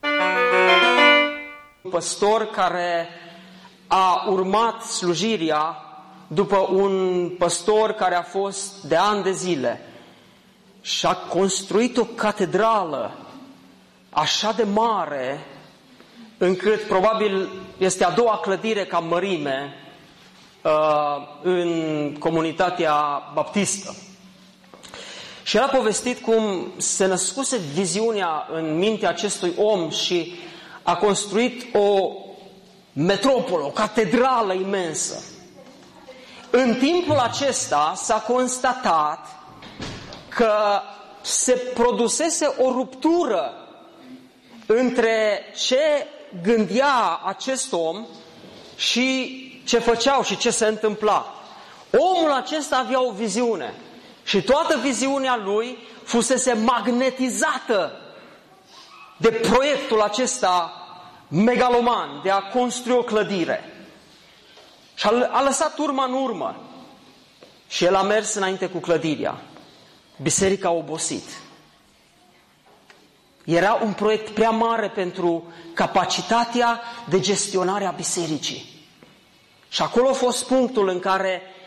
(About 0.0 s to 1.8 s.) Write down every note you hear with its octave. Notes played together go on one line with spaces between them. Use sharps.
D4
F#3
B3
F#3
F4
B3
D4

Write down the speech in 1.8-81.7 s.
păstor care a urmat slujirea după un păstor care a fost de ani de zile și a construit o catedrală așa de mare încât probabil este a doua clădire ca mărime uh, în comunitatea baptistă. Și el a povestit cum se născuse viziunea în mintea acestui om și a construit o metropolă, o catedrală imensă. În timpul acesta s-a constatat că se produsese o ruptură între ce gândea acest om și ce făceau și ce se întâmpla. Omul acesta avea o viziune și toată viziunea lui fusese magnetizată de proiectul acesta megaloman de a construi o clădire. Și a, a lăsat urma în urmă. Și el a mers înainte cu clădirea. Biserica a obosit. Era un proiect prea mare pentru capacitatea de gestionare a bisericii. Și acolo a fost punctul în care